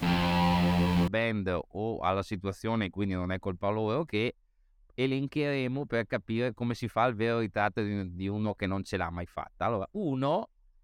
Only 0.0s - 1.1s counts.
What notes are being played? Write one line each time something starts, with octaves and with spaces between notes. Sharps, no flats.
F2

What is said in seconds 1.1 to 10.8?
band o alla situazione, quindi non è colpa loro, che elencheremo per capire come si fa il vero ritratto di, di uno che non ce l'ha mai fatta. Allora, uno